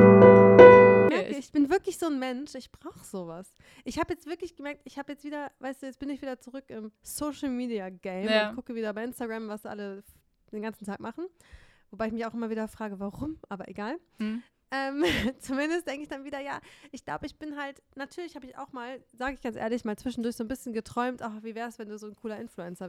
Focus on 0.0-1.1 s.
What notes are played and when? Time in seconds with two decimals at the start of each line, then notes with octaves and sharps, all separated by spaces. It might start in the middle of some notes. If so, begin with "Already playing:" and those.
Already playing: A2 G3 B4
0.22 B4
0.59 B4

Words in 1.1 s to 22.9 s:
merke, ich bin wirklich so ein Mensch, ich brauche sowas. Ich habe jetzt wirklich gemerkt, ich habe jetzt wieder, weißt du, jetzt bin ich wieder zurück im Social Media Game ja. und gucke wieder bei Instagram, was alle den ganzen Tag machen. Wobei ich mich auch immer wieder frage, warum, aber egal. Hm. Ähm, zumindest denke ich dann wieder, ja, ich glaube, ich bin halt, natürlich habe ich auch mal, sage ich ganz ehrlich, mal zwischendurch so ein bisschen geträumt, ach, wie wäre es, wenn du so ein cooler Influencer